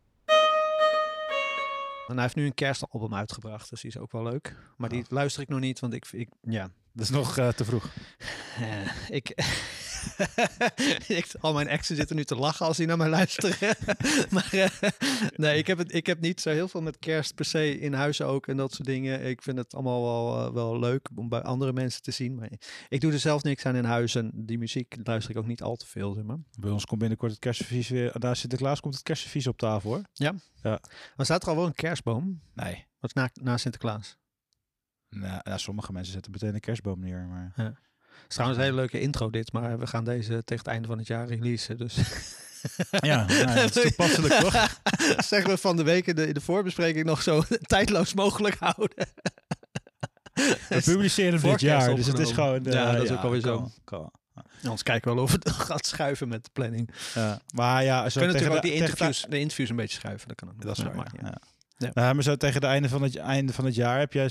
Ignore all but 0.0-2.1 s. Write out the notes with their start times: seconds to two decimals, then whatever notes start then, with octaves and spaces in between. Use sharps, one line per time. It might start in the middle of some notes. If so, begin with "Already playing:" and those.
0.29 D#5
0.79 D#5
1.29 C#5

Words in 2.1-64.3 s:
En hij heeft nu een kerstalbum uitgebracht, dus die is ook wel leuk. Maar die luister ik nog niet, want ik, ik ja, Dat is nog eh, te vroeg. eh, ik, ik, al mijn exen zitten nu te lachen als die naar mij luisteren. maar eh, nee, ik heb, het, ik heb niet zo heel veel met kerst per se in huis ook en dat soort dingen. Ik vind het allemaal wel, wel leuk om bij andere mensen te zien. Maar ik doe er zelf niks aan in huis en die muziek luister ik ook niet al te veel, zeg maar. Bij ons komt binnenkort het kerstservies weer. Daar Sinterklaas komt het kerstservies op tafel hoor. Maar staat er al wel een kerstboom? Nee. Wat is na, na Sinterklaas? Nou, ja, sommige mensen zetten meteen een kerstboom neer. Maar... Het is trouwens een hele leuke intro dit, maar we gaan deze tegen het einde van het jaar releasen. Dus Ja, nou, ja, het is toepasselijk toch? zeggen we van de week in de, in de voorbespreking nog zo tijdloos mogelijk houden. We publiceren dit jaar, dus het is gewoon... eh, Ja, dat is ook alweer zo. Anders kijken we wel of het gaat schuiven met de planning. We Ja, maar ja, zo kunnen tegen natuurlijk ook die interviews, de interviews een beetje schuiven. Dat kan ook. Dat is Ja, waar, ja. Ja. Nou, maar zo tegen het einde van het, einde van het jaar heb jij een